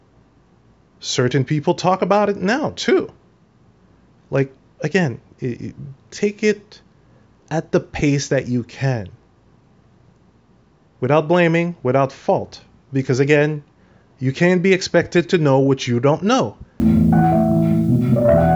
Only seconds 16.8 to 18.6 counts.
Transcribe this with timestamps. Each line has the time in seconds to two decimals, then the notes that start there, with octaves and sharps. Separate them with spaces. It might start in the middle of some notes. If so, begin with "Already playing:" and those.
Already playing: E2 A2
16.92 E2
17.12 E3 F#5
17.31 A2 E5
17.50 E3
17.70 A2
17.88 B2
18.08 B2
18.16 D5
18.28 E2 E5
18.38 F#5